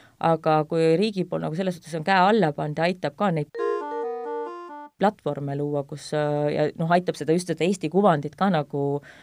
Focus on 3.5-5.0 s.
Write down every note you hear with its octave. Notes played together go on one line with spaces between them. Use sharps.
A#4
F4 G#4
D4
A#4
B3
D4
F4
D4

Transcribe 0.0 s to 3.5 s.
aga kui riigi pool nagu selles suhtes on käe alla pannud ja aitab ka neid